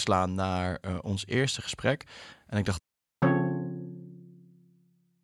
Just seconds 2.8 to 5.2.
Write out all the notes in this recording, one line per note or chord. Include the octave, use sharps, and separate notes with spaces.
C#3 F3 C4 A4 C#5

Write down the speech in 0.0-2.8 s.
slaan naar uh, ons eerste gesprek. En ik dacht